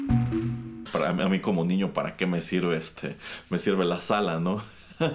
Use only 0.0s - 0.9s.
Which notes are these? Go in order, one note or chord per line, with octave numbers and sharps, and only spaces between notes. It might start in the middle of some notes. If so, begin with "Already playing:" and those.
Already playing: C#4
B2 A#3
E4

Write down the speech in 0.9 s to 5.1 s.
para a mí como niño, ¿para qué me sirve este, me sirve la sala, no?